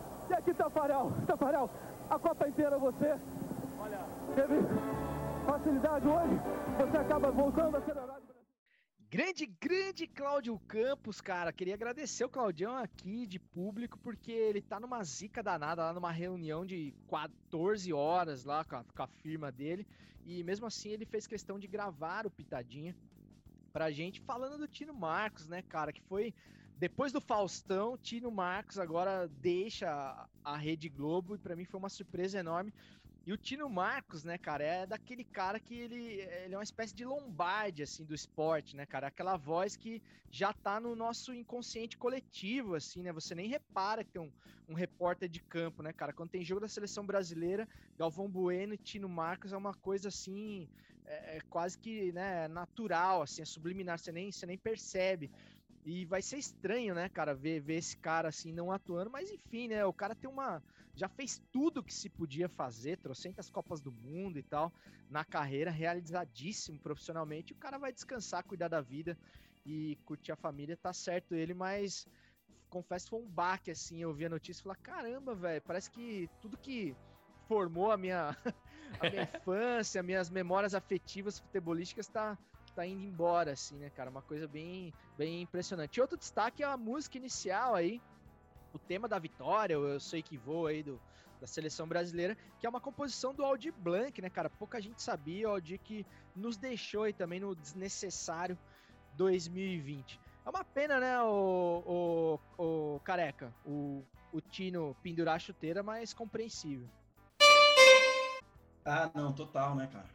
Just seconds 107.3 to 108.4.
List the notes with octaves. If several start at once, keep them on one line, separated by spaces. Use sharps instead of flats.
D5
C5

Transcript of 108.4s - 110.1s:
Ah, não, total, né, cara?